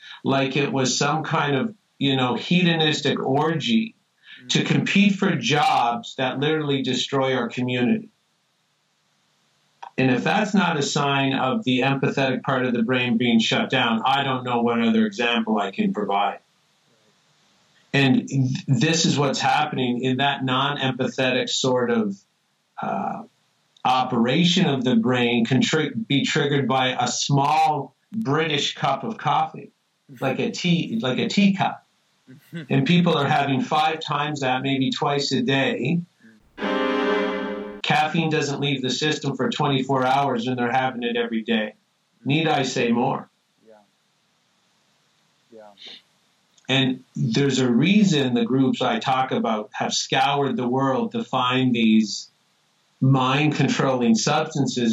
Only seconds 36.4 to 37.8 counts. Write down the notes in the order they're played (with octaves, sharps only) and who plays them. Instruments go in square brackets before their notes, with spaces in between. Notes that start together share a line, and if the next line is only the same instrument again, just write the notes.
[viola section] G3 G#3 C4 D4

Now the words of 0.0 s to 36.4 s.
like it was some kind of you know hedonistic orgy to compete for jobs that literally destroy our community. And if that's not a sign of the empathetic part of the brain being shut down, I don't know what other example I can provide. And this is what's happening in that non empathetic sort of uh, operation of the brain can be triggered by a small British cup of coffee, mm-hmm. like a tea, like a teacup. Mm-hmm. And people are having five times that, maybe twice a day, mm-hmm.